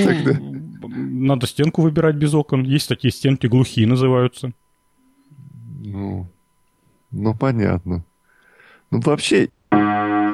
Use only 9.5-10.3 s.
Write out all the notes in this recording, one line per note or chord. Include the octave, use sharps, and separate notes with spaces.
G#2